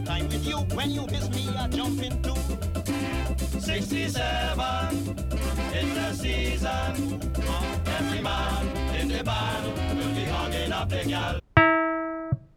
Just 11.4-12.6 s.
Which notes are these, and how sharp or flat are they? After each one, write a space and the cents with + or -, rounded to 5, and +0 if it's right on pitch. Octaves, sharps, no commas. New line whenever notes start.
E4 -25 A#5 +0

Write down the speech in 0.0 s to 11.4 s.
time with you. When you miss me, I jump into 67 is the season. Every man in the band will be hugging up the gal.